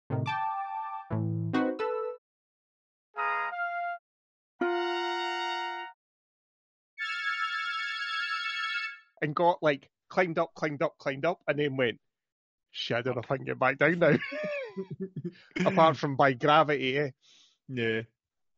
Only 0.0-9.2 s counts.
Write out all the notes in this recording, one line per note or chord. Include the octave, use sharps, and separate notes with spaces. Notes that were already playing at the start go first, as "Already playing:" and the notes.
A2 C3 D#3
G5 A5 D6
A2 E3
C4 D#4 F#4 B4 C5
A4 B4 E6
G#3 G#4 B4 F5 A#5 D#6
F5
F4 F5 F#5 A#5
E6 F6 G#6 A6 C#7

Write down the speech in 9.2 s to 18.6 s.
And got like, climbed up, climbed up, climbed up, and then went, shit, I don't know if I can get back down now. Apart from by gravity, eh? Yeah.